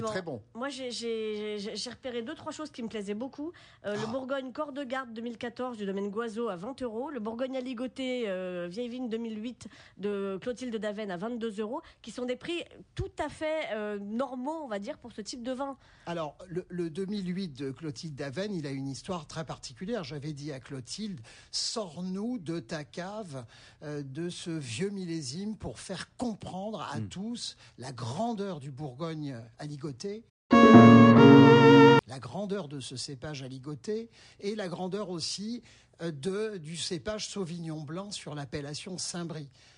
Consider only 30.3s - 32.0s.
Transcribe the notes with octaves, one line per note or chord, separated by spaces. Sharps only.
A#3 C#5
A3
A#2 A#3
C#3 C#4 A#4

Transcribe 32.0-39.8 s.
la grandeur de ce cépage aligoté et la grandeur aussi euh, de, du cépage Sauvignon blanc sur l'appellation Saint-Brie.